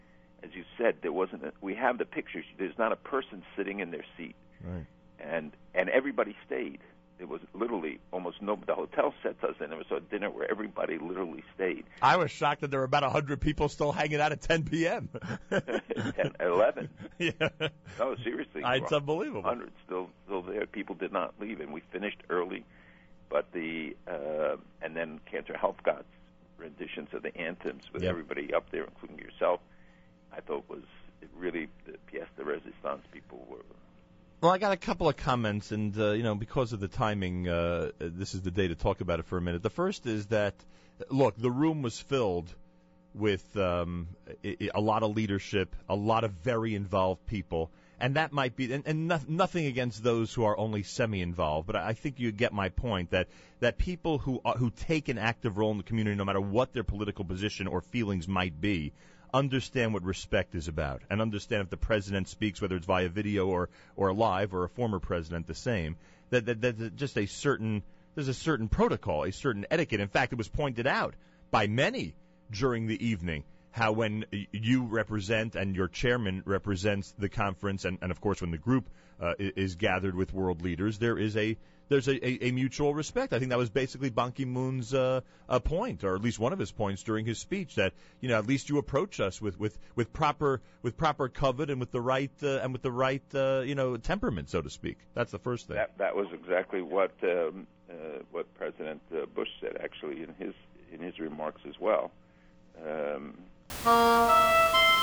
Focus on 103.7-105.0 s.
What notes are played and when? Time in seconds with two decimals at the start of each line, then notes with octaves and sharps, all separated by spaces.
103.85 A#3
104.28 E5
104.74 C6